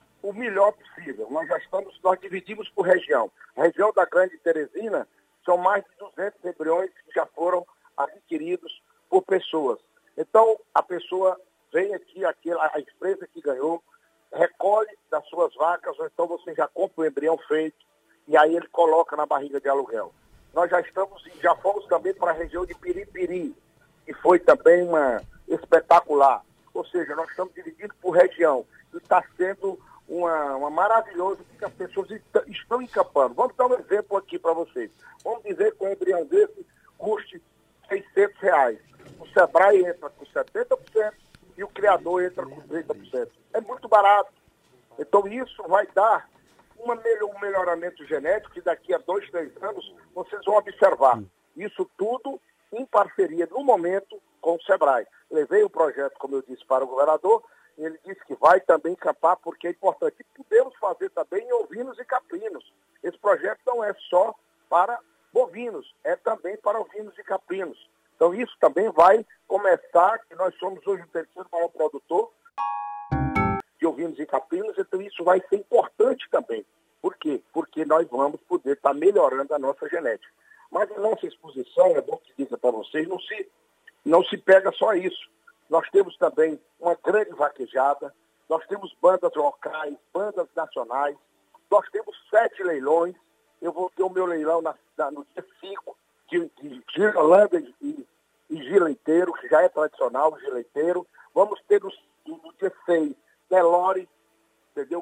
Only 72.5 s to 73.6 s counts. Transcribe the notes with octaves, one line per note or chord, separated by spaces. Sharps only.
G#5 A#5 C#6
C#2 C3 C4 D#4 G5
B1 F2 G#2 G4 G5 A5 E6 C#7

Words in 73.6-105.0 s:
de ovinos e caprinos, então isso vai ser importante também. Por quê? Porque nós vamos poder estar melhorando a nossa genética. Mas a nossa exposição, é bom que diga para vocês, não se, não se pega só isso. Nós temos também uma grande vaquejada, nós temos bandas locais, bandas nacionais, nós temos sete leilões. Eu vou ter o meu leilão na, na, no dia 5 de, de Girolanda e, e Gileiteiro, que já é tradicional, Gileiteiro. Vamos ter no, no dia 6 Nelore, entendeu?